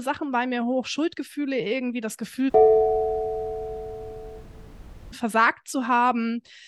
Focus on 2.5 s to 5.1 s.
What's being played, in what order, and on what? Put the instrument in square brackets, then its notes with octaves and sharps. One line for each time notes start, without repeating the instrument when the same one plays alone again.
[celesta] A4 E5 F#5